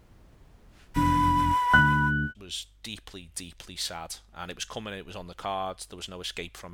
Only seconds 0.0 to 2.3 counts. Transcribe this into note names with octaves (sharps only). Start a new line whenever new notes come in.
F1 E2 D4 B5
D2 D3 F#6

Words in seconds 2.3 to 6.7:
was deeply, deeply sad, and it was coming. It was on the cards. There was no escape from